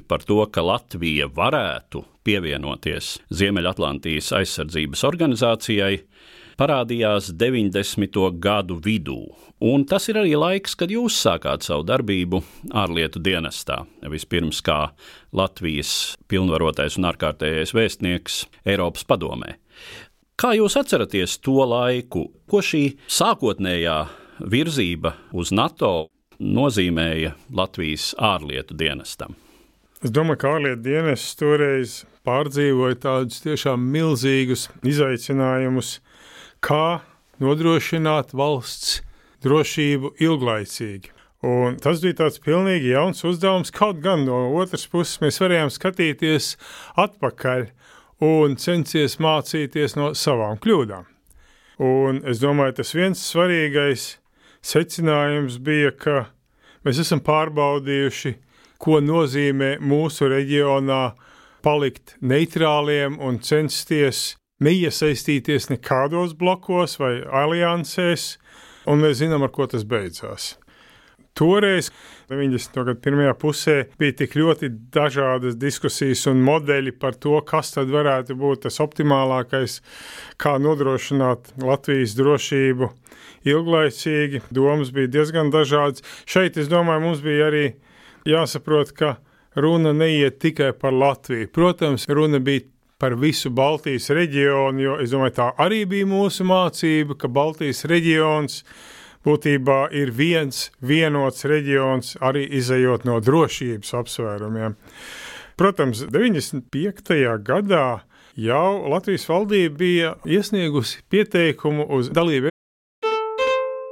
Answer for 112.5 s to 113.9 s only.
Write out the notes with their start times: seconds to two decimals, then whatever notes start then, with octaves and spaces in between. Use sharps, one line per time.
113.03 A4
113.39 C5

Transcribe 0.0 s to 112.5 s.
par to, ka Latvija varētu pievienoties Ziemeļatlantijas aizsardzības organizācijai, parādījās 90. gadu vidū, un tas ir arī laiks, kad jūs sākāt savu darbību ārlietu dienestā. Vispirms kā Latvijas pilnvarotais un ārkārtējais vēstnieks Eiropas padomē. Kā jūs atceraties to laiku, ko šī sākotnējā virzība uz NATO nozīmēja Latvijas ārlietu dienestam? Es domāju, ka ārlietu dienests toreiz pārdzīvoja tādus tiešām milzīgus izaicinājumus, kā nodrošināt valsts drošību ilglaicīgi. Un tas bija tāds pilnīgi jauns uzdevums, kaut gan no otras puses mēs varējām skatīties atpakaļ un censties mācīties no savām kļūdām. Un es domāju, tas viens svarīgais secinājums bija, ka mēs esam pārbaudījuši, ko nozīmē mūsu reģionā palikt neitrāliem un censties neiesaistīties nekādos blokos vai aliansēs, un mēs zinām, ar ko tas beidzās. Toreiz, 90. gada pirmajā pusē, bija tik ļoti dažādas diskusijas un modeļi par to, kas tad varētu būt tas optimālākais, kā nodrošināt Latvijas drošību ilglaicīgi. Domas bija diezgan dažādas. Šeit, es domāju, mums bija arī jāsaprot, ka runa neiet tikai par Latviju. Protams, runa bija par visu Baltijas reģionu, jo es domāju, tā arī bija mūsu mācība, ka Baltijas reģions būtībā ir viens vienots reģions, arī izējot no drošības apsvērumiem. Protams, 95. gadā jau Latvijas valdība bija iesniegusi pieteikumu uz dalību